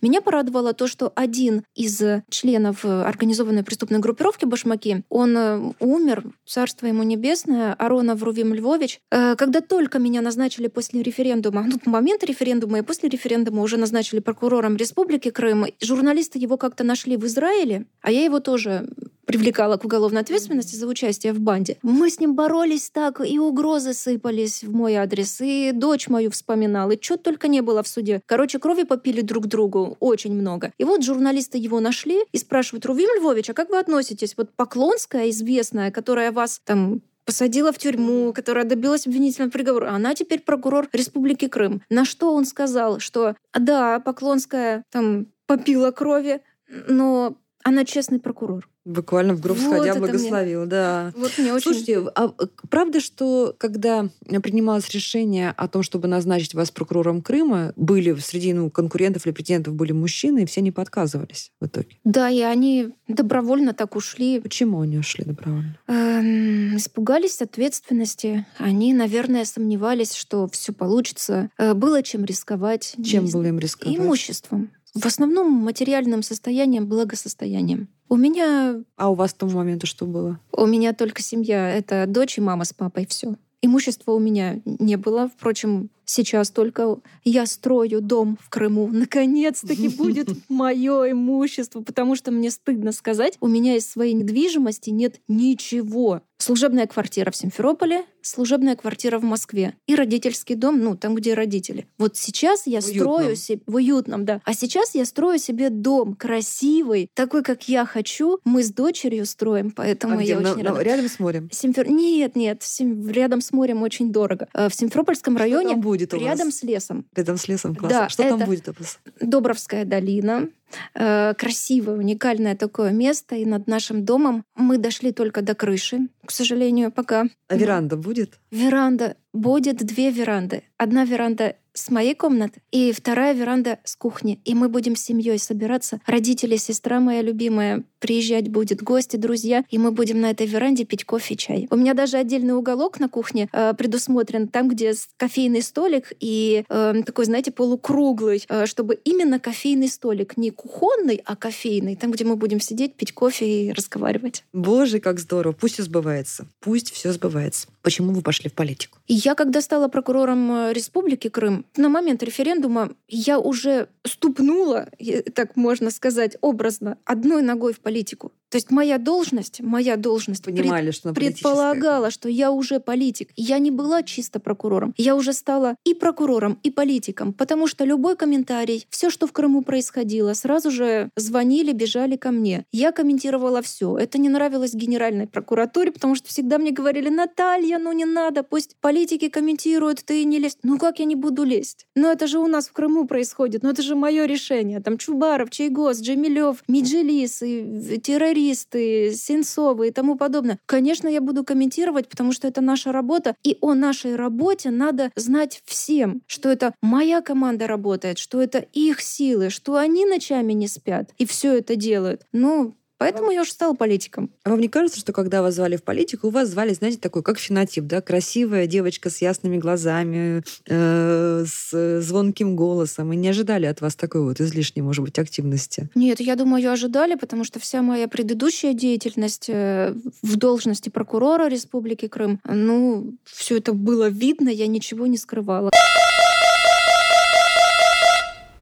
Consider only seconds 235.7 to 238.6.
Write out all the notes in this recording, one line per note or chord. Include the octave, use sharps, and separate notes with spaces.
E5 F5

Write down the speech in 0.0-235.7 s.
Меня порадовало то, что один из членов э, организованной преступной группировки «Башмаки», он э, умер, царство ему небесное, Аронов Рувим Львович. Когда только меня назначили после референдума, ну, момент референдума и после референдума уже назначили прокурором Республики Крым, журналисты его как-то нашли в Израиле, а я его тоже привлекала к уголовной ответственности за участие в банде. Мы с ним боролись так, и угрозы сыпались в мой адрес, и дочь мою вспоминал, и что только не было в суде. Короче, крови попили друг другу очень много. И вот журналисты его нашли и спрашивают, Рувим Львович, а как вы относитесь? Вот Поклонская, известная, которая вас там посадила в тюрьму, которая добилась обвинительного приговора. Она теперь прокурор Республики Крым. На что он сказал, что да, Поклонская там попила крови, но она честный прокурор. Буквально в гроб вот сходя благословил, мне, да. Вот мне очень... Слушайте, а правда, что когда принималось решение о том, чтобы назначить вас прокурором Крыма, были среди ну, конкурентов или претендентов были мужчины, и все не подказывались в итоге? Да, и они добровольно так ушли. Почему они ушли добровольно? Эм, испугались ответственности. Они, наверное, сомневались, что все получится. Э, было чем рисковать. Чем было им рисковать? Имуществом. В основном материальным состоянием, благосостоянием. У меня... А у вас к тому моменту что было? У меня только семья. Это дочь и мама с папой. Все. Имущества у меня не было. Впрочем, сейчас только я строю дом в Крыму. Наконец-таки будет мое имущество, потому что мне стыдно сказать, у меня из своей недвижимости нет ничего. служебная квартира в Симферополе, служебная квартира в Москве и родительский дом, ну, там, где родители. Вот сейчас я В строю уютном. себе... В уютном, да. А сейчас я строю себе дом красивый, такой, как я хочу. Мы с дочерью строим, поэтому А где? я На- очень на- рада. рядом с морем. Симфер... Нет, нет, Сим- рядом с морем очень дорого. Э, В Симферопольском Что районе там будет у вас? рядом с лесом. Рядом с лесом классно. Да, Что там это- будет у вас? Добровская долина. Э, Красивое, уникальное такое место. И над нашим домом мы дошли только до крыши, к сожалению, пока. А веранда будет? Веранда. Будет две веранды. Одна веранда с моей комнаты и вторая веранда с кухни. И мы будем с семьей собираться. Родители, сестра моя любимая приезжать будет, гости, друзья. И мы будем на этой веранде пить кофе и чай. У меня даже отдельный уголок на кухне э, предусмотрен, там, где кофейный столик и э, такой, знаете, полукруглый, э, чтобы именно кофейный столик, не кухонный, а кофейный, там, где мы будем сидеть, пить кофе и разговаривать. Боже, как здорово. Пусть все сбывается. Пусть все сбывается. Почему вы пошли в политику? Я, когда стала прокурором э, Республики Крым, на момент референдума я уже ступнула, так можно сказать, образно, одной ногой в политику. То есть моя должность, моя должность пред- Понимали, что она политическая. предполагала, что я уже политик. Я не была чисто прокурором. Я уже стала и прокурором, и политиком, потому что любой комментарий, все, что в Крыму происходило, сразу же звонили, бежали ко мне. Я комментировала все. Это не нравилось Генеральной прокуратуре, потому что всегда мне говорили, Наталья, ну не надо, пусть политики комментируют, ты не лезь. Ну как я не буду лезть? Ну это же у нас в Крыму происходит, ну это же мое решение. Там Чубаров, Чайгос, Джемилев, Меджелис, и террористы, Сенцовы и тому подобное. Конечно, я буду комментировать, потому что это наша работа, и о нашей работе надо знать всем, что это моя команда работает, что это их силы, что они ночами не спят и все это делают. Ну, поэтому я уже стала политиком. А вам не кажется, что когда вас звали в политику, у вас звали, знаете, такой, как фенотип, да? Красивая девочка с ясными глазами, э, с звонким голосом. И не ожидали от вас такой вот излишней, может быть, активности. Нет, я думаю, ее ожидали, потому что вся моя предыдущая деятельность э, в должности прокурора Республики Крым, ну, все это было видно, я ничего не скрывала.